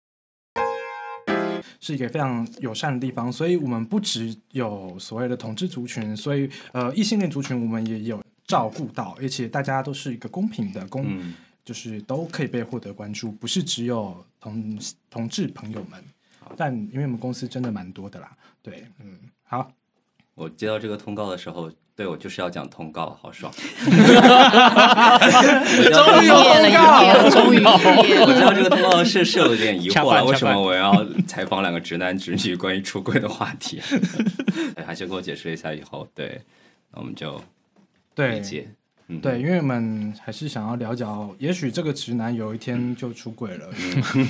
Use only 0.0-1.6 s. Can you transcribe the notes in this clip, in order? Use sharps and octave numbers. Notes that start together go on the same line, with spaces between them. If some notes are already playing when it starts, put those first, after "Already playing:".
A#4 C5 G#5
F3 G#3 E4 F4 G4